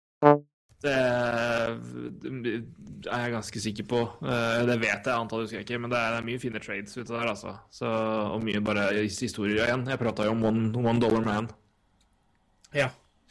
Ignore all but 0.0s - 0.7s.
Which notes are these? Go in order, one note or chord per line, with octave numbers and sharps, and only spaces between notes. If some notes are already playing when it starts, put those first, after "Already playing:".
D3